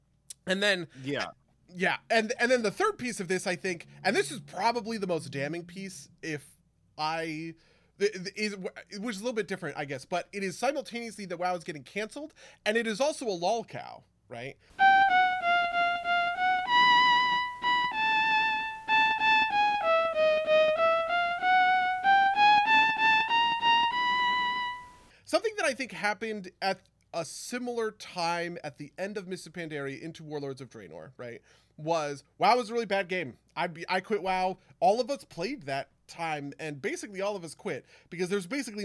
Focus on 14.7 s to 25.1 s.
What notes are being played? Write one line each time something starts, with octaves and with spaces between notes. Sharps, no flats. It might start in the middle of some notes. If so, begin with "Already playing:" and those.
G5
F#5
F5
F5
F5
F#5
B5
B5
A5
A5
A5
G#5
E5
D#5
D#5
E5
F5
F#5
G5
G#5
A5
A5
A#5
A#5
B5